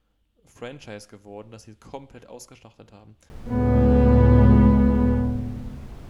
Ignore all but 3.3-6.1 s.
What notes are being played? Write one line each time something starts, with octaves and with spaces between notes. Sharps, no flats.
C#2 A2 G#3 B3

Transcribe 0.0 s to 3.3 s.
Franchise geworden, dass sie komplett ausgeschlachtet haben.